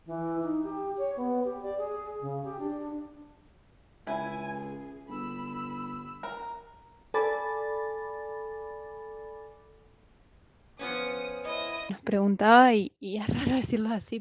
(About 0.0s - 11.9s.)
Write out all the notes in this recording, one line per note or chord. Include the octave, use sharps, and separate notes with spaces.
E3
D#4
G4
C#5
B3
G4
D5
G#4
C#3
G4
D4
C#2 E4 G#5
G#4
G1 B5 E6
A#4 A#5
A4 D5 G#5 B5 D6 A6
F3 B3 C#4 D#6 C#7
E4 D#5 D#6